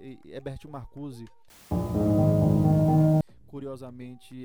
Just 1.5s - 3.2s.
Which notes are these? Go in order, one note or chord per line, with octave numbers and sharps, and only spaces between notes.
A#1
G#2
D#3
A#1
D#3
D#3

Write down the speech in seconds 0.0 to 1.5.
E Herbert Marcuse